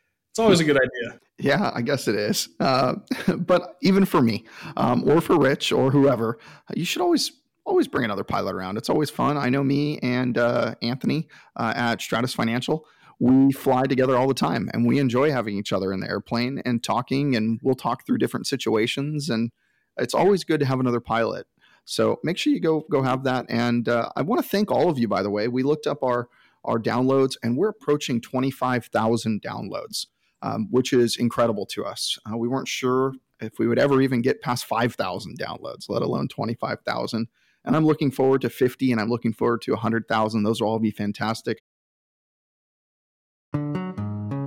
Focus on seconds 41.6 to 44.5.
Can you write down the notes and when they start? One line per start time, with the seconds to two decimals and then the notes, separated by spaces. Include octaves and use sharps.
43.54 D3
43.75 F#3
43.98 G#2
44.31 C#3